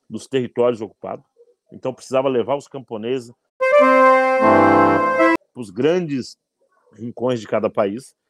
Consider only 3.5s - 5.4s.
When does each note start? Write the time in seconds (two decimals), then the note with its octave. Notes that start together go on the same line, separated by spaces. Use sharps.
3.62 C5
3.72 D5
3.81 C4 C5
4.40 G2 E3 A3 C4
5.19 E4 E5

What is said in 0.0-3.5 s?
dos territórios ocupados. Então, precisava levar os camponeses